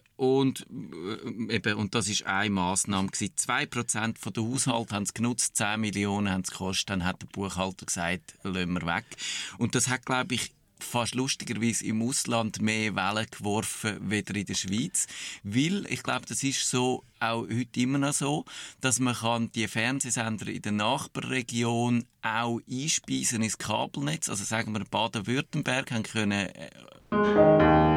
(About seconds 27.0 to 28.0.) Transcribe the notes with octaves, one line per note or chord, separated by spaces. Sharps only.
G#3
D#3 D#5
D#2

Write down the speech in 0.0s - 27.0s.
Und, äh, eben, und das ist eine Massnahme gewesen. 2% von der Haushalt haben es genutzt, 10 Millionen haben es gekostet. Dann hat der Buchhalter gesagt, lassen wir weg. Und das hat, glaube ich, fast lustigerweise im Ausland mehr Wellen geworfen, weder in der Schweiz. Weil, ich glaube, das ist so, auch heute immer noch so, dass man kann die Fernsehsender in der Nachbarregion auch einspeisen ins Kabelnetz. Also sagen wir, Baden-Württemberg haben können äh,